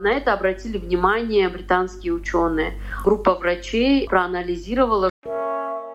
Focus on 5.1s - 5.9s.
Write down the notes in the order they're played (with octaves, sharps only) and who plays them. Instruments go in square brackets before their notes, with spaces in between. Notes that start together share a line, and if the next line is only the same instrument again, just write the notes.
[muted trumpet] C#4 [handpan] A#4 [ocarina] E5